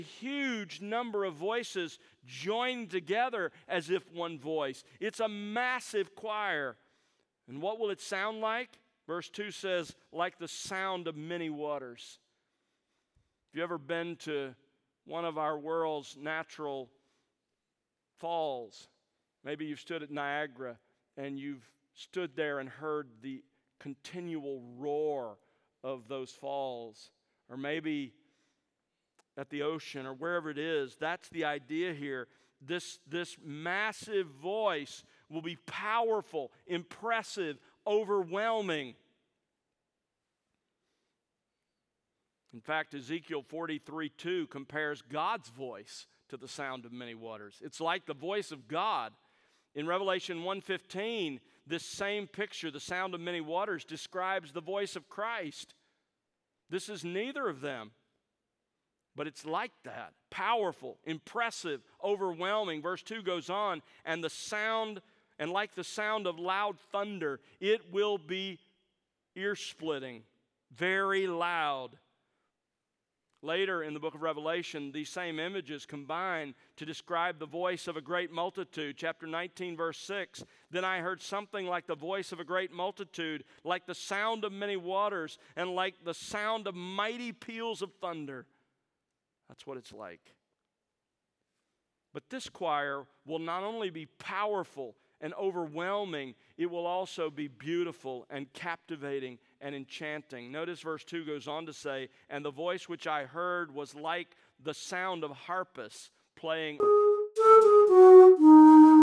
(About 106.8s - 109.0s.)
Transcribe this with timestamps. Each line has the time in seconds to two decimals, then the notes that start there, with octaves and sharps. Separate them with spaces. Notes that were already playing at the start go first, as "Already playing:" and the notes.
Already playing: G#4
107.38 A4
107.63 G#4
107.88 F#4
108.38 D#4